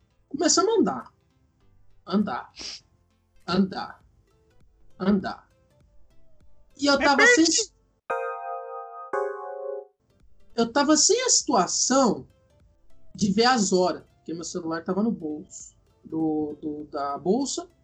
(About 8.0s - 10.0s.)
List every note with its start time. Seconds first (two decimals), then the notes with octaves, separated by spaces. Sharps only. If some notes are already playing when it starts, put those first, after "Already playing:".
8.10 A#4 C5 F5 G5 D#6
9.13 G4 G#4 C5 C#5 F#5